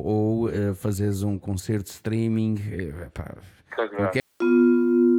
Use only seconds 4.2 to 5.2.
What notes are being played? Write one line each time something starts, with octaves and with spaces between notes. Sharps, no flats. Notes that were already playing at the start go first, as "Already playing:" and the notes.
B3 F4